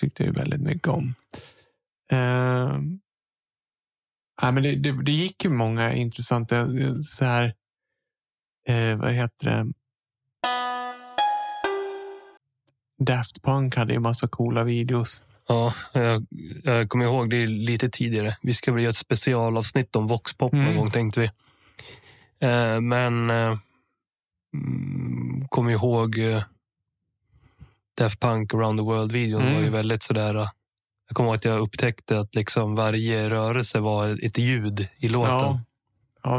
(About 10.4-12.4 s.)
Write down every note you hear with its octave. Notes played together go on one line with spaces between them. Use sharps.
B3
G#5
G4